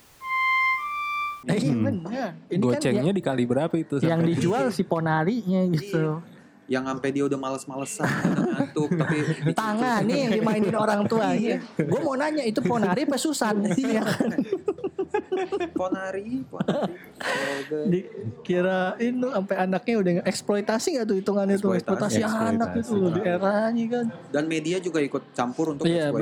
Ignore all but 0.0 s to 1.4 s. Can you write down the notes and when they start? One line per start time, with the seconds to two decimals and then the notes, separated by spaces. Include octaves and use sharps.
0.23 C6
0.79 D6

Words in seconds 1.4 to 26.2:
eh, iya bener. Ini Gocengnya kan dikali berapa itu? yang, dijual si ponarinya gitu. Yang sampai dia udah males-malesan, ngantuk, tapi tangan nih yang dimainin orang tuanya gue mau nanya itu ponari apa susan? Iya. kan ponari, ponari. Dikirain lu sampai anaknya udah eksploitasi gak tuh hitungannya tuh eksploitasi Eksploitasi. anak itu di eranya kan Dan media juga ikut campur untuk Iya, eksploitasi.